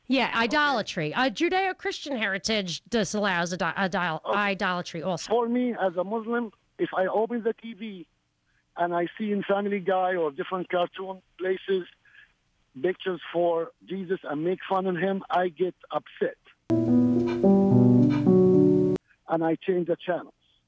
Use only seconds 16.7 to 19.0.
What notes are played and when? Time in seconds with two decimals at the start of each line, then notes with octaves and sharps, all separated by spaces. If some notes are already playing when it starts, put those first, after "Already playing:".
Already playing: A#2 B3 E4
16.88 B3
17.16 F4
17.43 G3
17.71 B2
17.98 D3
18.26 F#3
18.54 D3